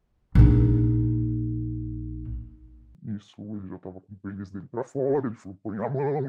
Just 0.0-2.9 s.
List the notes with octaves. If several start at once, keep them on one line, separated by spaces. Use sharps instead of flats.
A#1 D#4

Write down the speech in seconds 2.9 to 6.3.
Isso, ele já tava com o pênis dele pra fora, ele falou, põe a mão,